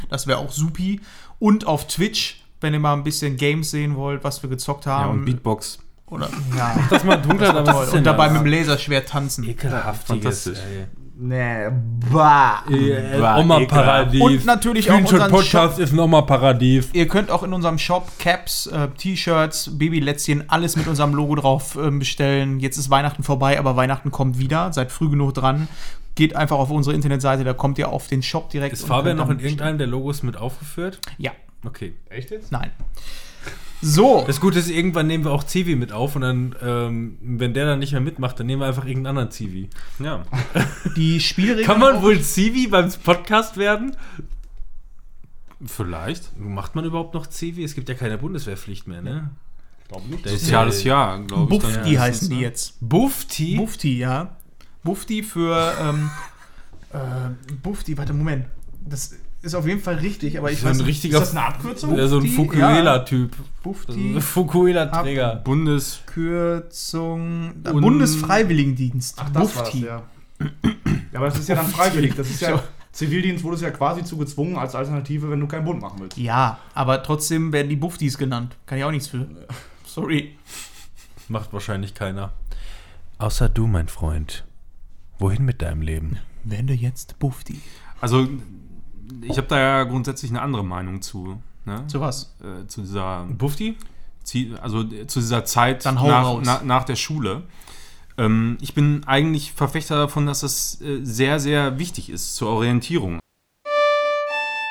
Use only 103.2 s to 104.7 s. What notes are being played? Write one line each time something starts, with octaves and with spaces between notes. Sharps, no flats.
D5
A5